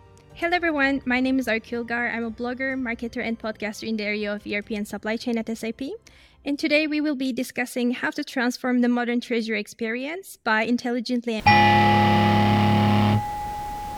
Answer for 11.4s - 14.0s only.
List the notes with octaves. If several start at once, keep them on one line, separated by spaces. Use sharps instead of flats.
G#2 F4 G#5 B6